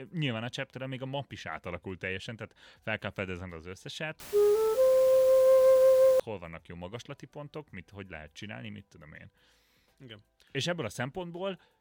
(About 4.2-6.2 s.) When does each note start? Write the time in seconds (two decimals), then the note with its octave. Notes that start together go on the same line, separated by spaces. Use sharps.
4.32 G#4
4.54 A4
4.76 C5